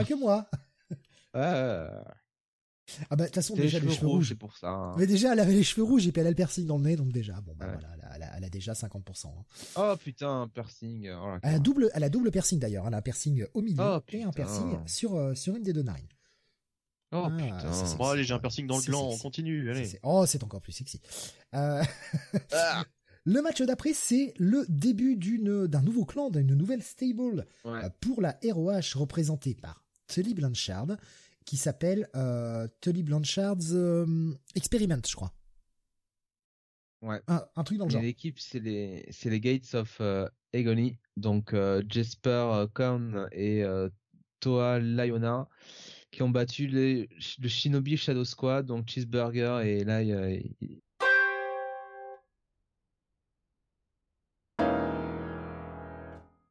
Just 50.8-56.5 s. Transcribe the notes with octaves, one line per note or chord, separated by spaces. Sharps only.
G4 C5 C#5 G5
E1 E3 A#3 C#4 D#4 F5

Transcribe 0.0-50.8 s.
pas que moi. Ah, Ah bah de toute façon les déjà les cheveux rouges, rouges. c'est pour ça. hein. Mais déjà elle avait les cheveux rouges et puis elle a le piercing dans le nez donc déjà bon bah Ouais. voilà, elle a, elle a- elle a déjà 50%. hein. Oh putain, un piercing. Oh, Elle a double, elle a double piercing d'ailleurs. Elle a un piercing au milieu Oh, et un piercing sur euh, sur une des deux narines. Oh Ah, putain. ça, c'est- Bon, allez, j'ai un piercing dans le gland, on continue, allez. Oh, c'est encore plus sexy. Euh, Ah. le match d'après, c'est le début d'une d'un nouveau clan, d'une nouvelle stable Ouais. euh, pour la ROH représentée par Tully Blanchard, qui s'appelle euh, Tully Blanchard's euh, Experiment, je crois. Ouais. Un, un truc dans le Et genre. L'équipe, c'est les, c'est les Gates of euh, Agony. Donc, euh, Jesper euh, Korn et euh, Toa Liona qui ont battu les, le Shinobi Shadow Squad, donc Cheeseburger et euh,